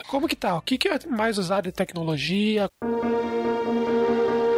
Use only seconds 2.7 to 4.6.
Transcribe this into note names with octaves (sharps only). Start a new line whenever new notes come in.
A#3 A#4
A#3
F4
A#3
A#3 G4
A#3
A#3
A#3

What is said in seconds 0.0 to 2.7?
como que tá? O que, que é mais usado de tecnologia?